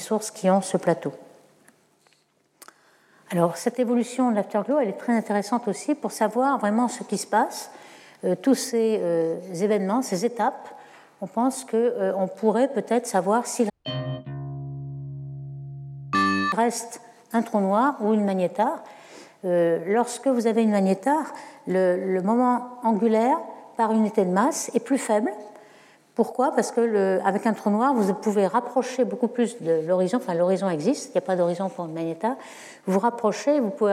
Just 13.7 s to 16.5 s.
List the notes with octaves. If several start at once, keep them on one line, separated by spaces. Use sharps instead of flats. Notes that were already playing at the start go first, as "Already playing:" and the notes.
C#2 C3 D#5
C#2
G2 D6 A6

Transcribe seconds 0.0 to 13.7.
sources qui ont ce plateau. Alors cette évolution de l'afterglow, elle est très intéressante aussi pour savoir vraiment ce qui se passe, euh, tous ces euh, événements, ces étapes. On pense qu'on euh, pourrait peut-être savoir s'il